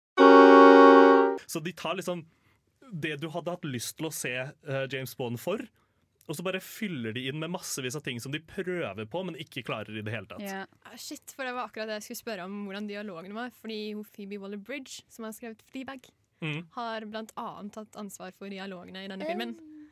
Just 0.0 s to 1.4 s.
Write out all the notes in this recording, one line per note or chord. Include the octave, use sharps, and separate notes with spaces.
C#4 F#4 G4 A#4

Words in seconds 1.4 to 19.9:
Så de tar liksom det du hadde hatt lyst til å se eh, James Bond for, og så bare fyller de inn med massevis av ting som de prøver på, men ikke klarer i det hele tatt. Yeah. shit, for det var akkurat det jeg skulle spørre om hvordan dialogen var. Fordi Phoebe Waller-Bridge, som har skrevet Fleabag, Mm. har blant annet tatt ansvar for dialogene i denne filmen.